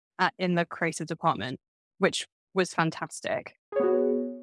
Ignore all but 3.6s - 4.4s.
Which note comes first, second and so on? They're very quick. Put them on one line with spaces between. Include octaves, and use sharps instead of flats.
G#4 C#5 B3 F#4 B4